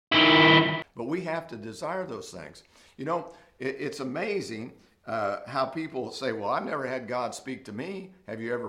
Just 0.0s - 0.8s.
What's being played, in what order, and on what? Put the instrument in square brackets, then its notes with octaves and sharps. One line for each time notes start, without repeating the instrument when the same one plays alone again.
[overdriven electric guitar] D#3 E4